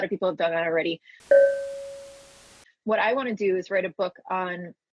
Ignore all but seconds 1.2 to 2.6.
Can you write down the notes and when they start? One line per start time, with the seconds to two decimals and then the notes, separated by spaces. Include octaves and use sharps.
1.31 C#5